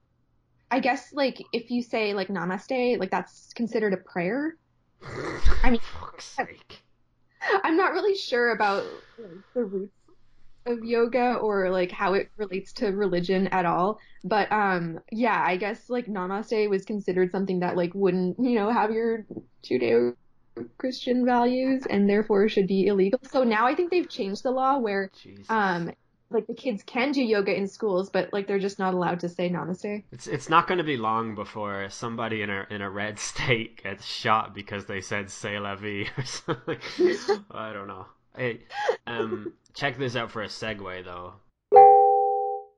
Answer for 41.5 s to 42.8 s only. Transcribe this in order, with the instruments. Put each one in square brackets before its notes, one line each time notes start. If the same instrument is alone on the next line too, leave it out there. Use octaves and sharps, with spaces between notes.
[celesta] G#4 B4 G5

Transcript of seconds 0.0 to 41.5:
I guess like if you say like namaste, like that's considered a prayer. I mean. I'm not really sure about like, the roots of yoga or like how it relates to religion at all. But um yeah, I guess like namaste was considered something that like wouldn't, you know, have your Judeo Christian values and therefore should be illegal. So now I think they've changed the law where Jesus. um like the kids can do yoga in schools, but like they're just not allowed to say namaste. It's it's not going to be long before somebody in a in a red state gets shot because they said "c'est la vie" or something. I don't know. Hey, um, check this out for a segue though.